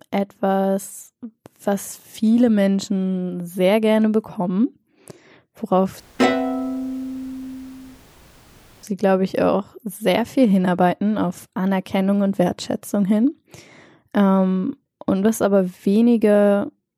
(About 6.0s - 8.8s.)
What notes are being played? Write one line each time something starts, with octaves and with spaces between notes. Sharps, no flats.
C4 B4 E5 F#5